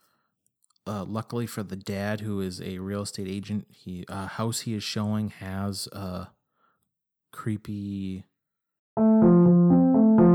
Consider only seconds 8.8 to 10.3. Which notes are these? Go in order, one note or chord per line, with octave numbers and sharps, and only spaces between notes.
A3
F3
F3
C4
A3
F3